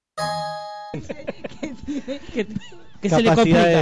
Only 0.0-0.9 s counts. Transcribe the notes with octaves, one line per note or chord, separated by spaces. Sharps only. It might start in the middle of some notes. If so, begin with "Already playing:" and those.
D#5 G#5 C6